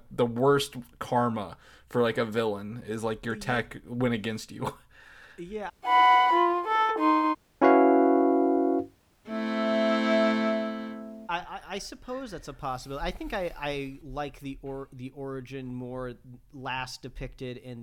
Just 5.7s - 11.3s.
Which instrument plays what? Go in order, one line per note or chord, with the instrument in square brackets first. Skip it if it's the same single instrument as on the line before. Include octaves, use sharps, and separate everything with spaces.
[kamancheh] F#5 B5
F4
A4
D#4 C6
[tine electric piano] C#4 E4 F#4 B4 F5
[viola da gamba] A3 C4 E4